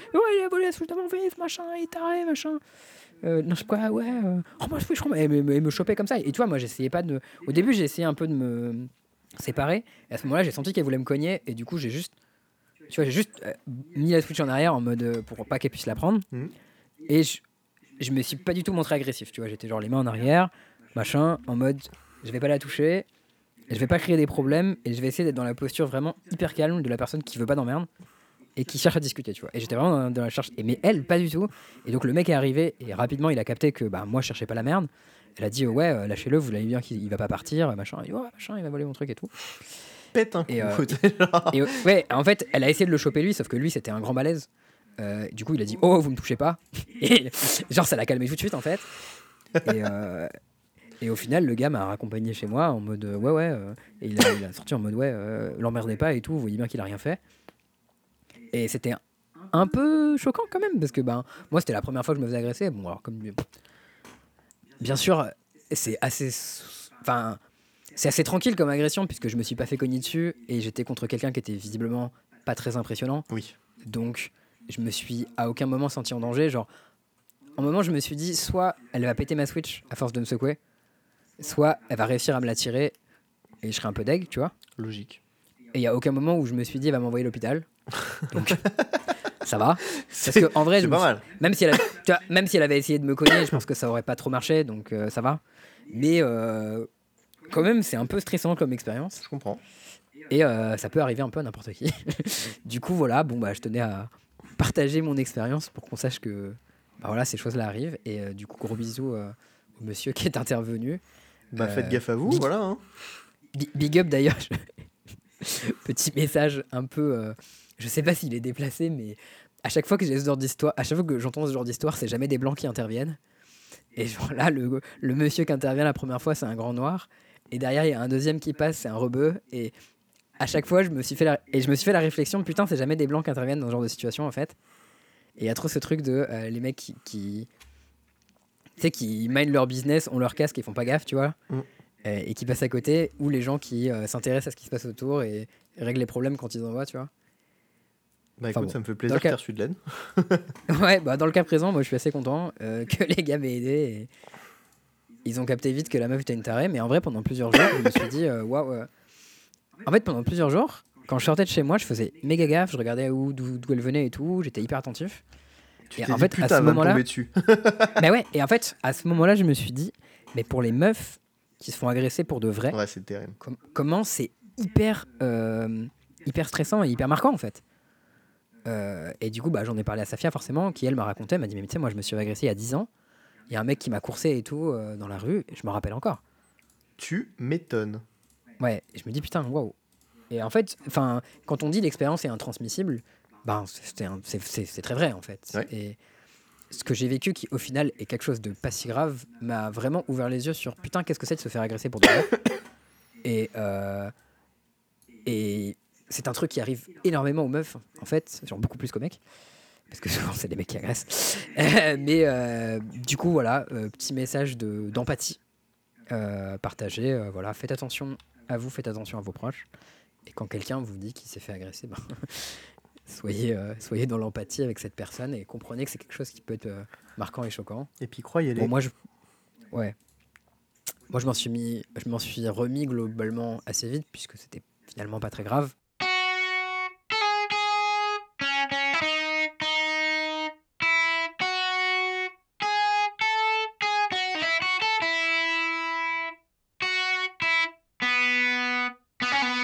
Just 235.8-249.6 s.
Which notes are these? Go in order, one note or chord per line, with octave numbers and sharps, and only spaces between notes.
F#4
A4
G#4
G#4
C#4
C#4
E4
D#4
D#4
E4
F#4
G#4
A4
G#4
F#4
D#4
E4
F#4
A4
E4
F#4
E4
B3
B3
C#4
B3